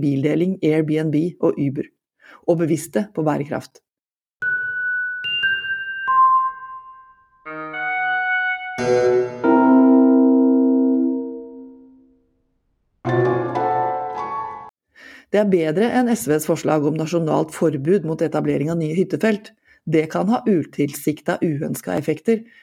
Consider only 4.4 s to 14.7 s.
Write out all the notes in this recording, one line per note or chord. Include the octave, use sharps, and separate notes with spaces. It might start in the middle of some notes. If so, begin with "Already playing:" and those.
F#6
F7
G6
C6
D#3
F#5
B2 D3
C4 E4 A#4
B2 F4 F#4 C5 A6
D4 F4 G#5 D6
A4 C5 F#5 A5 B5
G#5 A5 B5 C#6